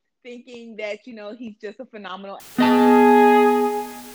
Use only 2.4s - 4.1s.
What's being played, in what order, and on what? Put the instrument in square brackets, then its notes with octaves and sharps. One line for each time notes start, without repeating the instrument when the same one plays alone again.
[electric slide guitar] B3 D#5 A5 [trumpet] G#4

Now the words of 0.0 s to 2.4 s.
thinking that you know he's just a phenomenal